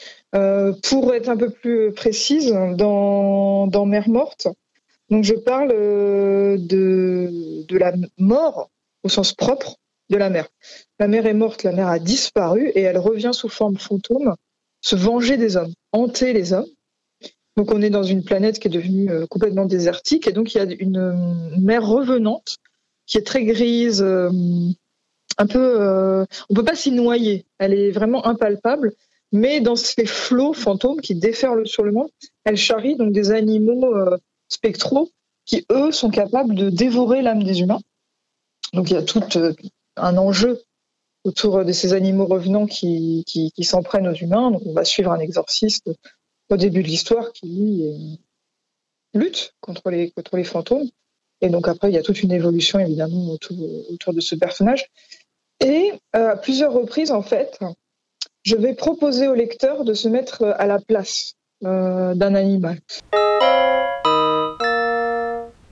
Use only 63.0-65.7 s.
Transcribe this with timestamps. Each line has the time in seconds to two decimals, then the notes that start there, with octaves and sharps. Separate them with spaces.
63.13 G#4 D#5 E6
63.41 C4 C#5 F5 B5
64.05 D#3 B5 D#6 E6
64.60 A#3 E6 A6